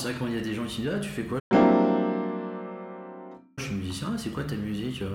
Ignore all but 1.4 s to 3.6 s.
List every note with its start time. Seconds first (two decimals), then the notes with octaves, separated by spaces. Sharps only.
1.51 F#3 G3 A#3 C4 D4 E4